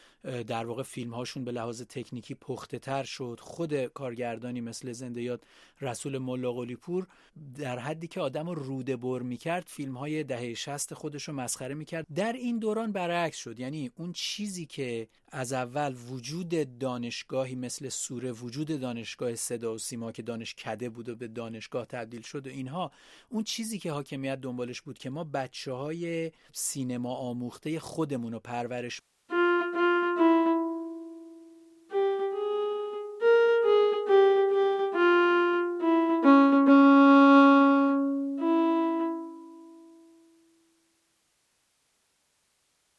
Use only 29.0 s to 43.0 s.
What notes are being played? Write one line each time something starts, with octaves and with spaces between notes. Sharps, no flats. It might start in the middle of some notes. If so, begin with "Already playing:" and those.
F4
F4
E4
G4
G#4
A#4
G#4
G4
G4
F4
E4
C#4
C#4
E4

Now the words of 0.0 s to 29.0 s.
در واقع فیلم هاشون به لحاظ تکنیکی پخته تر شد. خود کارگردانی مثل زنده یاد رسول ملا پور در حدی که آدم رو روده بر می‌کرد فیلم های دهه 60 خودش رو مسخره می‌کرد. در این دوران برعکس شد. یعنی اون چیزی که از اول وجود دانشگاهی مثل سوره وجود دانشگاه صدا و سیما که دانش کده بود و به دانشگاه تبدیل شد و اینها اون چیزی که حاکمیت دنبالش بود که ما بچه های سینما آموخته خودمون رو پرورش